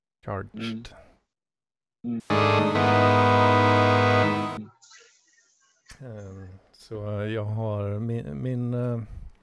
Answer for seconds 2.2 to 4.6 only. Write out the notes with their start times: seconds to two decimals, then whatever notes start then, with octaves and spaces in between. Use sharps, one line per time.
2.30 G#2 D#3 A3 D4 G#4
2.75 G#2 D#3 B3 E4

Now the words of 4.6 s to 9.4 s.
Mm. Eh, så jag har min, min